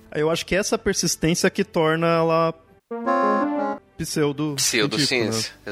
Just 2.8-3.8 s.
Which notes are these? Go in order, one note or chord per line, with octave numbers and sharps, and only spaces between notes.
A#3
C4 F4 C#5
G#3
D4
G#3 C#4